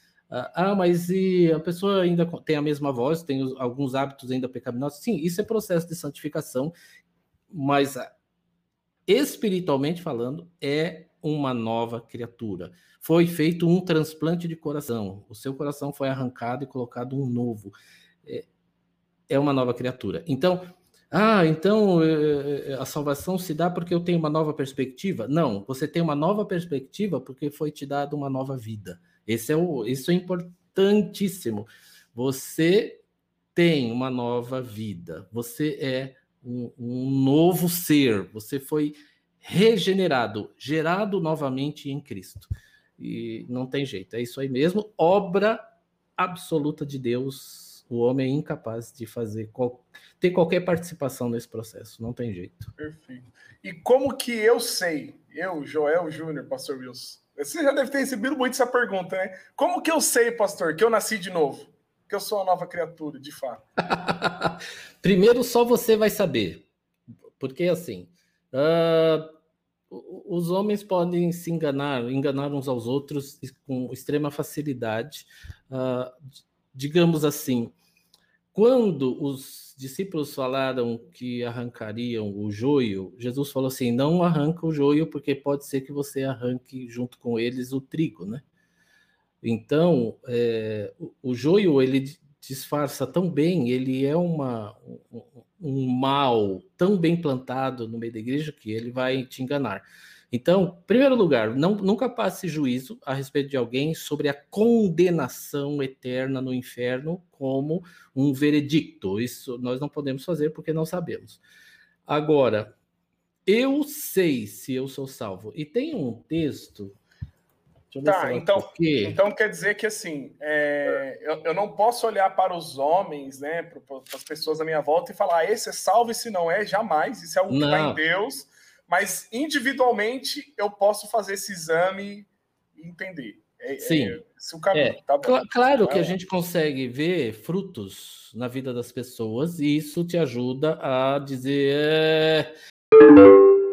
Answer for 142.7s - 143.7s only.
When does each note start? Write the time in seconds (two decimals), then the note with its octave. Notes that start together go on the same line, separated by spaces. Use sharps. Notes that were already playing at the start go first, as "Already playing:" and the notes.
142.92 A4
143.00 D#4
143.09 D4
143.17 B4
143.25 G4